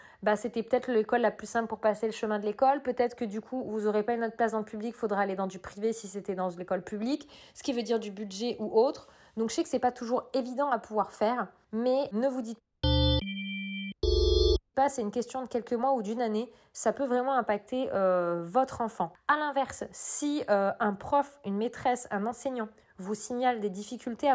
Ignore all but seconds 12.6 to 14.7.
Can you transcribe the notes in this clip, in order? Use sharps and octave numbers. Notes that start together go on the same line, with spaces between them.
D2 B2 D4 C5 A5
G3
G#1 D2 F4 F#4 G#4 A4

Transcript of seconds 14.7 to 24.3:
pas c'est une question de quelques mois ou d'une année, ça peut vraiment impacter euh, votre enfant. À l'inverse, si euh, un prof, une maîtresse, un enseignant vous signale des difficultés à